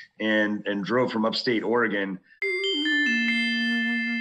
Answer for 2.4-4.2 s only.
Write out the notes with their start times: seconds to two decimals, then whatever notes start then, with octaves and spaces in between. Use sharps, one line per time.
2.42 G4 C7
2.50 F#4
2.59 G4
2.64 G7
2.74 D4
2.82 D#4 A6
2.92 D4
3.06 A#3 E7
3.28 C7